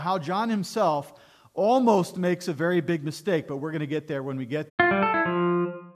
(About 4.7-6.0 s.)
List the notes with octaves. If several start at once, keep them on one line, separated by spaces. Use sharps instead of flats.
F4
G3
A4
E4
F3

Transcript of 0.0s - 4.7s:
how John himself almost makes a very big mistake, but we're going to get there when we get